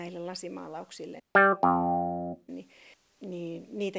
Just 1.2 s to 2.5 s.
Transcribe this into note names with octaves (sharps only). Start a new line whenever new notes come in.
G3
F2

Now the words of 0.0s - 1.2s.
näille lasimaalauksille,